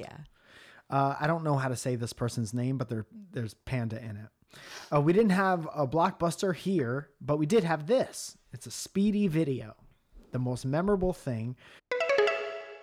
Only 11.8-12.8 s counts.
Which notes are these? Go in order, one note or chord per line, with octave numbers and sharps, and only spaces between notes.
B4
E5
C#5
G#4
E5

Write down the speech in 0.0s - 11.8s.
Yeah. Uh, I don't know how to say this person's name, but there there's panda in it. Uh, we didn't have a blockbuster here, but we did have this. It's a speedy video. The most memorable thing